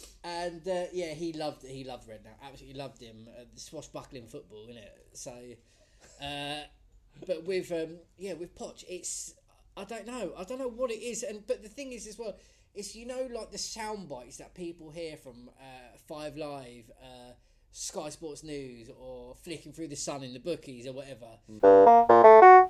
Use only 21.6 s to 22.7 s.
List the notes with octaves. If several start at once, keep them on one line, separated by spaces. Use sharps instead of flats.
G2
A#3
A#2
A3
F#4